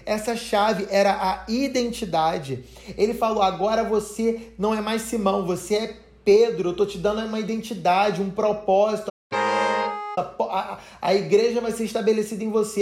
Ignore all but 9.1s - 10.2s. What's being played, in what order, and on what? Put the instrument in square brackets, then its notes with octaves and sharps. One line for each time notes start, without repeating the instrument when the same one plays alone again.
[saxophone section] A2 G#3 [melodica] G#4 [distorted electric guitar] A#4 [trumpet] C5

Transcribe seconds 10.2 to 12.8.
A, a, a, igreja vai ser estabelecida em você.